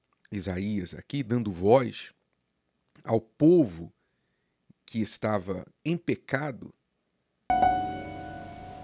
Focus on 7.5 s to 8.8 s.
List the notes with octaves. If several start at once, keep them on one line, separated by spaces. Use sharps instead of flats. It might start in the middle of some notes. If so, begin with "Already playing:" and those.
Already playing: F5 F#5
F#5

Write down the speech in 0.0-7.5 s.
Isaías, aqui dando voz ao povo que estava em pecado,